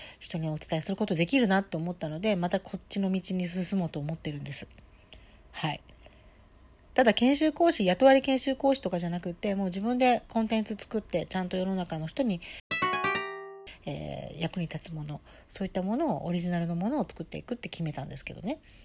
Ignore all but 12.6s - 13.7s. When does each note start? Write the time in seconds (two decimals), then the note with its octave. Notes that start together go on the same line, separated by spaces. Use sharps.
12.71 E5
12.82 F#4
12.93 G#5
13.04 G4
13.15 A#5